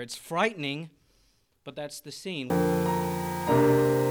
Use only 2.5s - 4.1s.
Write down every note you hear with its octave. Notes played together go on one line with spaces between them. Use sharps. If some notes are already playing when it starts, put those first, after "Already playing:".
Already playing: F2 D3 A#3 G5
A#5
C3 A#3 D4 A#5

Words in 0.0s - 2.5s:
It's frightening, but that's the scene.